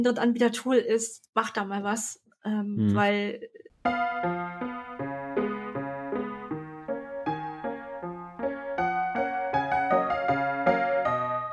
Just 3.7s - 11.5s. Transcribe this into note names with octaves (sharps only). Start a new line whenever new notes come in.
B3 F5
F3
B3
C#3
G#3 B3
C#3
G#3 B3
D#3
A#3 C#4
D#3 G#5
A#3 C#4
F3
A#3 C#4
F3 F#5
A#3 C#4 F#5
C#3 G#5
F#5
F#3 A#3 C#4 D#5
F5
C#3 F5
F#3 A#3 C#4 F5
B2 D#5